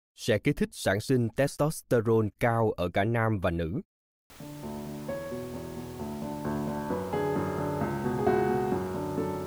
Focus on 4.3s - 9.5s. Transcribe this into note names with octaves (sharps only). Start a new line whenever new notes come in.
D3
D2
D3
E2 C#5
B2
E2
B2
D2
D3
D2
D3
F#2 B4
D3 G#4
F#2 G#4
D3
C#2
B2
G#4
C#2 F#4
B2
F#2
D3
F#2 A4